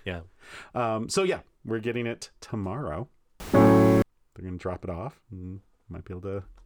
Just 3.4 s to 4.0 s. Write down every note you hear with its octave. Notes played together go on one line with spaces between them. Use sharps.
A2 F#3 A3 C#4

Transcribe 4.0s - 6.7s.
They're gonna drop it off, and might be able to